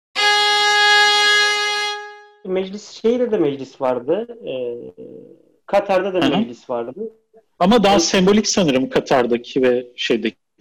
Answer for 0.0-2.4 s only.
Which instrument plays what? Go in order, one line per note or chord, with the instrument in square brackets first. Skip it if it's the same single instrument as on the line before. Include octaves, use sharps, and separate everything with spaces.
[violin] G#4 G#5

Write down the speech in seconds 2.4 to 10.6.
Meclis şeyde de meclis vardı. E, Katar'da da Hı hı. meclis vardı. Ama daha sembolik sanırım Katar'daki ve şeydeki